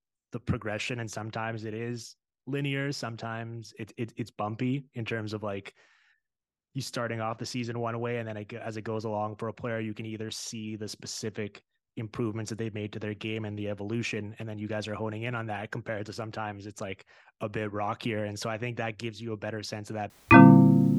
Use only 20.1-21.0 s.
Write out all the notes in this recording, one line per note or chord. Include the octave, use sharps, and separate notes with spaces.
A#2 D3 G3 C4 E4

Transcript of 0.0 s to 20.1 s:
the progression, and sometimes it is linear, sometimes it, it it's bumpy in terms of like you starting off the season one way, and then it, as it goes along for a player, you can either see the specific improvements that they've made to their game and the evolution, and then you guys are honing in on that compared to sometimes it's like a bit rockier, and so I think that gives you a better sense of that